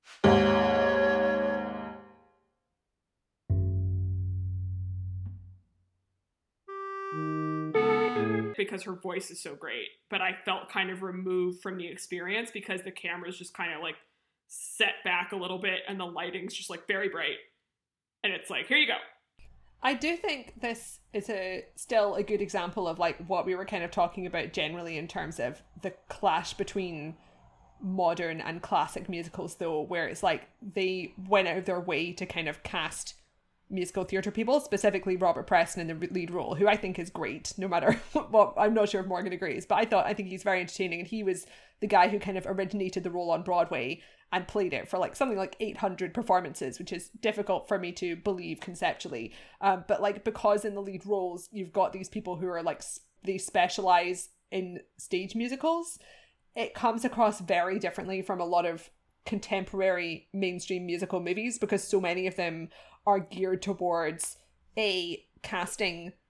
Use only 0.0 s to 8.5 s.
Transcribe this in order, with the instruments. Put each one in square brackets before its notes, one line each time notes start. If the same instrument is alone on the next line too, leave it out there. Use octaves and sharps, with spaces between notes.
[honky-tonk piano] D#2 G#2 [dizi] C#5
[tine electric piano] G#1 F#2
[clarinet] G4
[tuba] D#3
[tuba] C#2 [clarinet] B3 [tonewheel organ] A4
[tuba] A2 [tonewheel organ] G#4